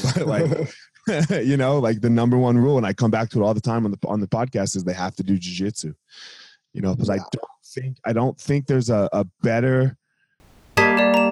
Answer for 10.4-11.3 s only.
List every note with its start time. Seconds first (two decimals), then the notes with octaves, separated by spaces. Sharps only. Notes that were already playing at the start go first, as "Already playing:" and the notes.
10.77 G3 A#3 D#5 A5 G#6 B6
10.97 G4 D5
11.14 A#5 E7